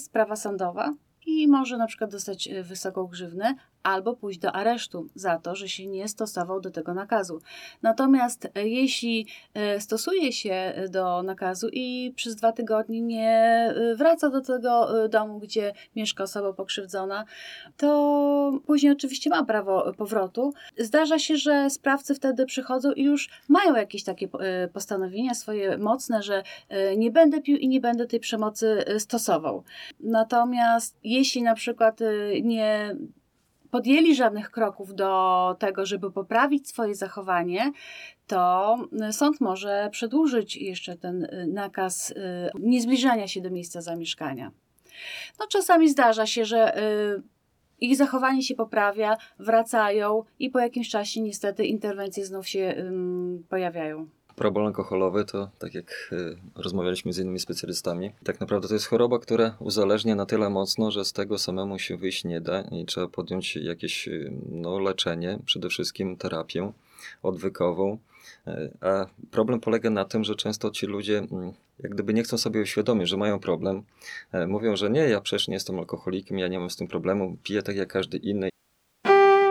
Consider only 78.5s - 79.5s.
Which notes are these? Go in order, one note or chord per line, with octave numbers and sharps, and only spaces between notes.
G4